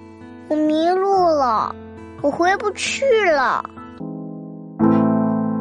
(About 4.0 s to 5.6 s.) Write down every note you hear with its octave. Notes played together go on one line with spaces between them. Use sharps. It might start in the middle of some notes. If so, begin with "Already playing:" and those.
Already playing: E3 G#3 C4 D#4
A2 E3 A3 C4